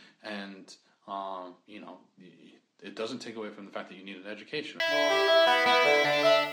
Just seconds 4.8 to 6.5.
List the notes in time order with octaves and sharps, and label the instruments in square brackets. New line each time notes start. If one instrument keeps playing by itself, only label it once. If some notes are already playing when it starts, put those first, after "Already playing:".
Already playing: [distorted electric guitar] E4
[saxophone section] D3
G4
E5
B3
[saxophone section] B3 [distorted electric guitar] E4
[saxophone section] D3
[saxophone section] D3 [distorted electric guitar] D4
[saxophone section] E5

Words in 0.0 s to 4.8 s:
And, um, you know, it doesn't take away from the fact that you need an education